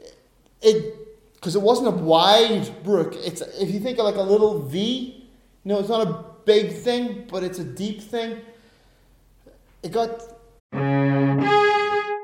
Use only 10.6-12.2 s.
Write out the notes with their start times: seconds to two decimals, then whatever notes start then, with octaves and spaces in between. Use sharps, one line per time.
10.74 C#3
11.43 G#4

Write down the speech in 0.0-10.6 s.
it because it wasn't a wide brook. It's if you think of like a little V, you know, it's not a big thing, but it's a deep thing. It got